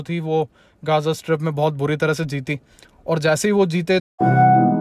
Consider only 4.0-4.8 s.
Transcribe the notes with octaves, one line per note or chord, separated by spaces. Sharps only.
C3 E3 G3 F#5
E3 G#3 B3 D#4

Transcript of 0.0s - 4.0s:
थी, वो गाज़ा स्ट्रिप में बहुत बुरी तरह से जीती। और जैसे ही वो जीते